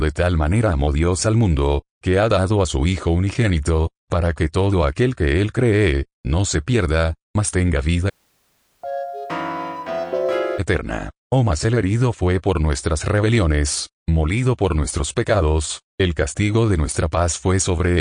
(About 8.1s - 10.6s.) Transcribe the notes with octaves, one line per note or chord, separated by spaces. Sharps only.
C#5 F5
G#4
F#2 E3 D#4 B5
F2 B3 E5
F#4 C5 D5 E5
E4 F4 G#4